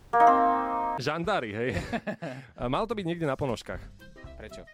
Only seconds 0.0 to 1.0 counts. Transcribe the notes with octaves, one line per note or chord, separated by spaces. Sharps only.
A#3
D#4
C4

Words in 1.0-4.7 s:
Žandári, hej. Malo to byť niekde na ponožkách. Prečo?